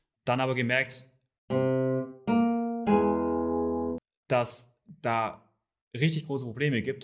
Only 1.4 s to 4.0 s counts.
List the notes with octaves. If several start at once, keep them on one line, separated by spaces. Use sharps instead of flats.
C3
A#3
E2 G#3 G#4 G#5